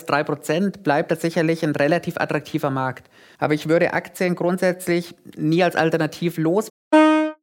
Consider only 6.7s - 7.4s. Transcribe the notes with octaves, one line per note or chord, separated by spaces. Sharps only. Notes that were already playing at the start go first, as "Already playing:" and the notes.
D#4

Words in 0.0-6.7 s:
drei Prozent bleibt das sicherlich ein relativ attraktiver Markt. Aber ich würde Aktien grundsätzlich nie als alternativlos